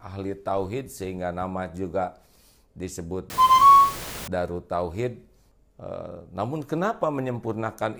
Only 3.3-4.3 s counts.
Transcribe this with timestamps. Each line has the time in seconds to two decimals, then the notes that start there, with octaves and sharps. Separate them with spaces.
3.38 C6
3.49 C6
3.60 C#6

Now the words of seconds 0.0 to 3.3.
ahli tauhid sehingga nama juga disebut